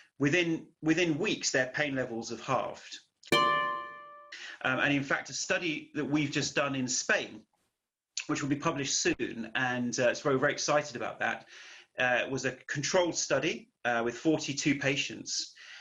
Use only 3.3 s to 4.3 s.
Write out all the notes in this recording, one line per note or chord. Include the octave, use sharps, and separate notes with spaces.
D5 C6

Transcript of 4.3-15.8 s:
Um, and in fact, a study that we've just done in Spain, which will be published soon, and uh, so we're very excited about that, uh, was a controlled study uh, with 42 patients.